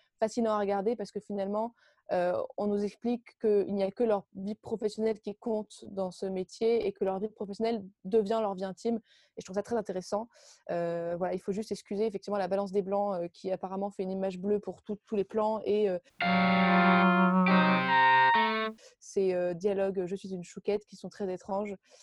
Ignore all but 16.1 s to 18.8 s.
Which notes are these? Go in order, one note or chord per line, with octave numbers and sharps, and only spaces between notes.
F#3 G3 F5
F4
D#4 G4 C5
A#5
A3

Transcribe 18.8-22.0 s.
ces dialogues Je suis une chouquette qui sont très étranges.